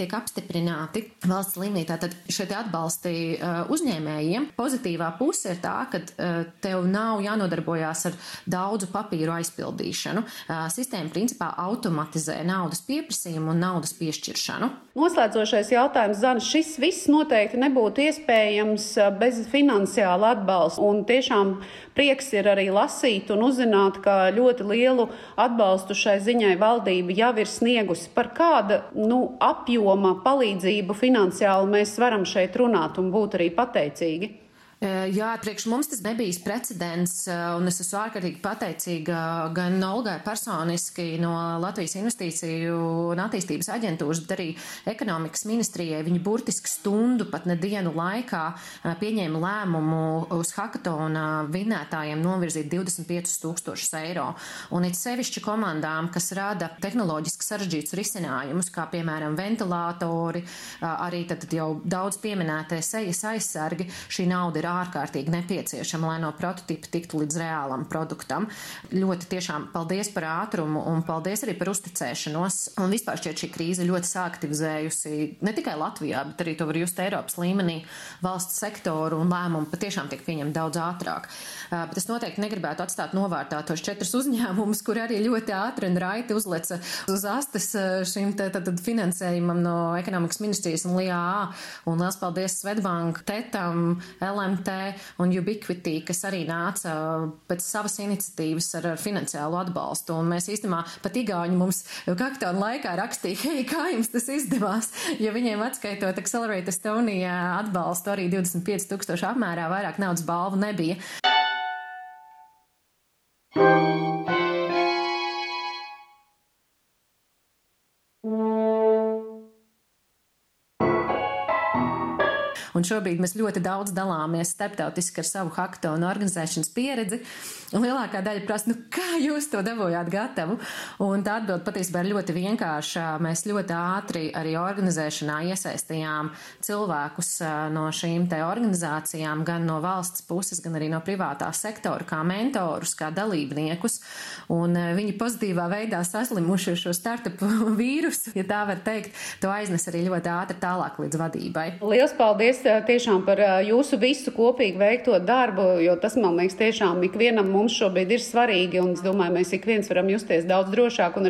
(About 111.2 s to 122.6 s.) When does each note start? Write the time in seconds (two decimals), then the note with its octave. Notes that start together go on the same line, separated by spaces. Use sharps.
111.24 F#5 A5
113.56 E3 D#4 G4 C5 G5 C#6
114.28 F3 C5 D5 E5 F#5
114.69 F4 G#5 B5 C#6
118.26 A3
120.80 D2 A2 F3 B4 E5 C#6
121.08 C#5 F#5 G#5
121.48 E5 G#5 A5 B5 C6
121.74 A1 E2 B2 A#5 C#6
122.19 C#5 D5 G#6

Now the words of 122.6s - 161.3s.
Un šobrīd mēs ļoti daudz dalāmies starptautiski ar savu haktonu organizēšanas pieredzi. Un lielākā daļa prasa, nu kā jūs to dabūjāt gatavu? Un tā atbild patiesībā ir ļoti vienkārša. Mēs ļoti ātri arī organizēšanā iesaistījāmies iesaistījām cilvēkus no šīm te organizācijām, gan no valsts puses, gan arī no privātā sektora, kā mentorus, kā dalībniekus. Un viņi pozitīvā veidā saslimuši šo startup vīrusu, ja tā var teikt, to aiznes arī ļoti ātri tālāk līdz vadībai. Lielas paldies tiešām par jūsu visu kopīgi veikto darbu, jo tas, man liekas, tiešām ikvienam mums šobrīd ir svarīgi, un es domāju, mēs ik viens varam justies daudz drošāk un